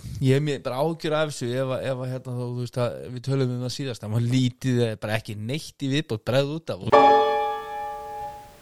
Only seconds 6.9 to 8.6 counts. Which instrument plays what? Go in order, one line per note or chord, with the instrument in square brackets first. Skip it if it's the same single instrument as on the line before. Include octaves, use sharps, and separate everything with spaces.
[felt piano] A4 D5 G#5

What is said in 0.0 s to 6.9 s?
ég er bara ágjur af þessu ef, ef hérna þá, þú veist að við tölum um það síðast, hann lítið eh, bara ekki neitt í viðbót, breið út af og,